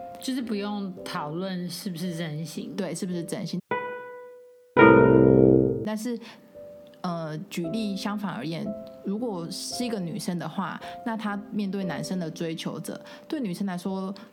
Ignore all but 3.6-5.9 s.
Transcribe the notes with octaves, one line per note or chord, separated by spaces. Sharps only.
B4
C2 A2 A#4 B4